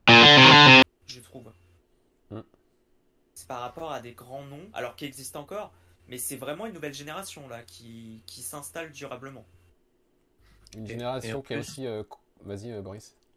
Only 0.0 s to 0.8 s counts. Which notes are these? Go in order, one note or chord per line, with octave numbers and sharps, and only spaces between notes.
A#2
D3
C3
D#3
D3
C3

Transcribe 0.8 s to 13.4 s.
je trouve. Mm. C'est par rapport à des grands noms, alors qui existent encore, mais c'est vraiment une nouvelle génération là qui, qui s'installe durablement. Une génération qui a aussi. Euh, vas-y, euh, Boris.